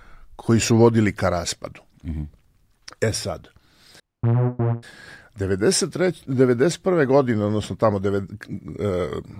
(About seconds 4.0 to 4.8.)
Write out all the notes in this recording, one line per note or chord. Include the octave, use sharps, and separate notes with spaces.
A#2
B2
A#2